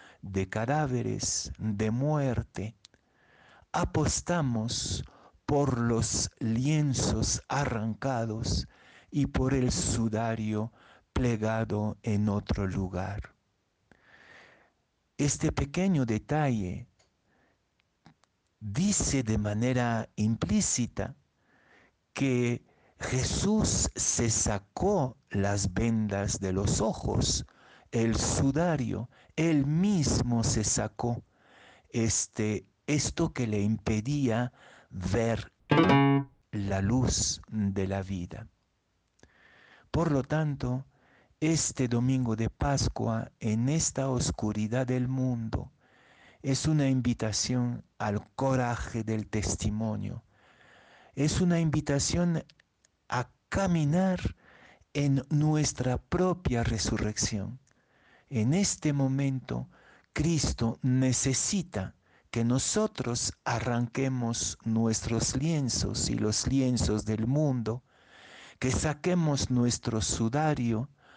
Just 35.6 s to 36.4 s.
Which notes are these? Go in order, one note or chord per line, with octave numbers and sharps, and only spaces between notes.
D3
E3
F#2
C#3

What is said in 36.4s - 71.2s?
la luz de la vida. Por lo tanto, este domingo de Pascua, en esta oscuridad del mundo, es una invitación al coraje del testimonio. Es una invitación a caminar en nuestra propia resurrección. En este momento, Cristo necesita que nosotros arranquemos nuestros lienzos y los lienzos del mundo, que saquemos nuestro sudario